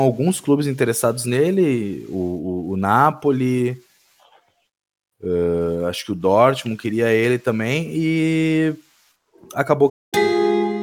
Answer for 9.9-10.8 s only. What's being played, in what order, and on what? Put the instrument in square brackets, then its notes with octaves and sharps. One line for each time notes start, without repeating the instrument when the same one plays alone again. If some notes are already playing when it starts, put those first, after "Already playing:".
[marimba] G#3 G4 [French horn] F4 [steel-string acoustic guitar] G#4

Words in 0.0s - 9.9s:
alguns clubes interessados nele, o, o, o Napoli, Uh, acho que o Dortmund queria ele também e acabou